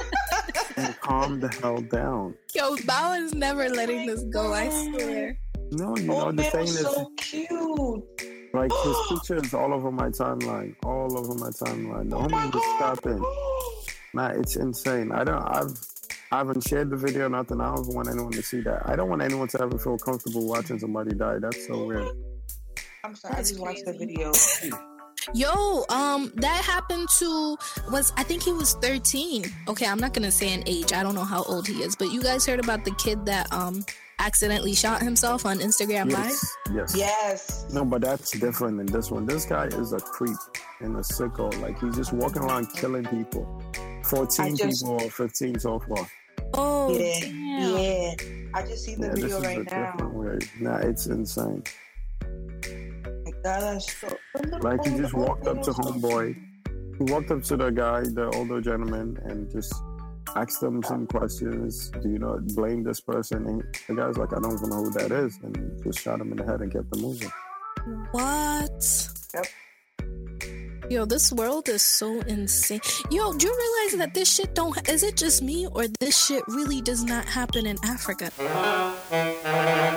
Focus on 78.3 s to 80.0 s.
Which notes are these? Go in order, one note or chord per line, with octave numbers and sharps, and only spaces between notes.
C#3
D#3
F#3
G#3
F#3
E3
D#3
E3
D#3
E3
D#3
E3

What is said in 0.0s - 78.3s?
and calm the hell down. Yo, Bao is never letting this go. I oh swear. No, you oh, know, oh, the man thing was is, so cute. like, his picture is all over my timeline. All over my timeline. The Oh my homie was god. stopping. Nah, it's insane. I don't. I've. I haven't shared the video, nothing. I don't want anyone to see that. I don't want anyone to ever feel comfortable watching somebody die. That's so oh weird. I'm sorry, That's I just watched the video. Yo, um, that happened to was I think he was 13. Okay, I'm not gonna say an age. I don't know how old he is, but you guys heard about the kid that um accidentally shot himself on Instagram Live? Yes, yes. Yes. No, but that's different than this one. This guy is a creep and a sicko. Like he's just walking around killing people. Fourteen just- people or fifteen so far. Oh, Yeah. damn. Yeah. I just see the Yeah, this video is right a now. different way. Nah, it's insane. My God, that's so. Like he just walked up to homeboy. He walked up to the guy, the older gentleman, and just asked him some questions. Do you know blame this person? And the guy's like, I don't even know who that is, and he just shot him in the head and kept him moving. What? Yep. Yo, this world is so insane. Yo, do you realize that this shit don't is it just me or this shit really does not happen in Africa?